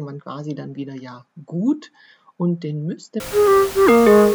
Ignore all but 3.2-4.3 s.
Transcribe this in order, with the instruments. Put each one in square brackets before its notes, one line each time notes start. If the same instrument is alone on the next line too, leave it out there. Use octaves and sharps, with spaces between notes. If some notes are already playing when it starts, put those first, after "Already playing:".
Already playing: [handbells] C5
[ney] G#4
G4
G4
[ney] A#3 [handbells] A#4
[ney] G#3 [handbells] G#4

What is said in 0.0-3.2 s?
man quasi dann wieder ja gut und den müsste